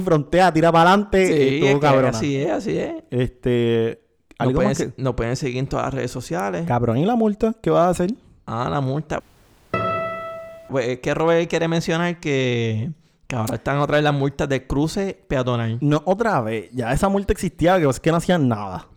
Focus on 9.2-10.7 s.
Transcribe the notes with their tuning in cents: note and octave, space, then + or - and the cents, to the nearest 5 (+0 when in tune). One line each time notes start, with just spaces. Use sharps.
E5 +0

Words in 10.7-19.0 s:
Pues es que Robert quiere mencionar que, que ahora están otra vez las multas de cruce peatonal. No, otra vez. Ya esa multa existía, que es que no hacían nada.